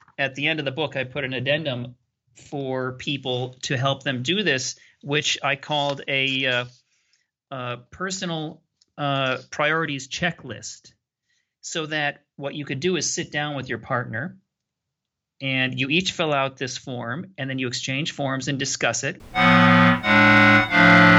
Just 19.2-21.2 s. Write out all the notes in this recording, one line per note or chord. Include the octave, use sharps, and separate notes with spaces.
A2 F3 B3 F#5
A2 G#3 D4 F#5
A2 F3 A3 D4 F5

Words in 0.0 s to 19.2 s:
at the end of the book, I put an addendum for people to help them do this, which I called a uh, uh, personal uh, priorities checklist. So that what you could do is sit down with your partner and you each fill out this form and then you exchange forms and discuss it